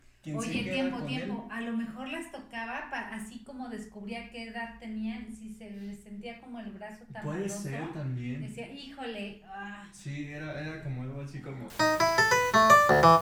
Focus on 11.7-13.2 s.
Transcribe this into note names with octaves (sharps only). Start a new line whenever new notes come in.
D#4
E4
A4
B4
A3
D5
D2
E3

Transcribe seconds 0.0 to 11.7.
Oye, tiempo, tiempo. A lo mejor las tocaba así como descubría qué edad tenían, si se les sentía como el brazo él. tan Puede ser también. Decía, híjole, ah, Sí, era, era como algo así como.